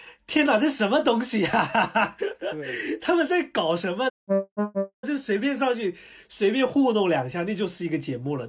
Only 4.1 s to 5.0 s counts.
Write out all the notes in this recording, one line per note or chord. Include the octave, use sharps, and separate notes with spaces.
G3
G#3
G3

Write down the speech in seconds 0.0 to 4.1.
天哪，这什么东西啊！对 他们在搞什么？